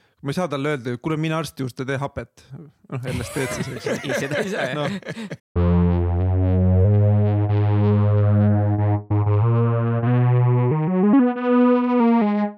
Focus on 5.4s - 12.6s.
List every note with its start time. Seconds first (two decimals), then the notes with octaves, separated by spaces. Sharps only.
5.56 F2
6.20 F#2
6.85 G#2
7.49 G#2
8.78 G#2
9.10 G#2
9.26 G#2
9.42 A#2
10.02 A#2
10.07 B2
10.71 D#3
10.87 F#3
11.03 G#3
11.13 C#4
11.19 B3
11.36 B3
12.00 A#3
12.21 G#3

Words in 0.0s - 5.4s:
ma ei saa talle öelda, kuule mine arsti juurde, tee hapet. noh, LSD-d siis, eks ei, seda ei saa no,.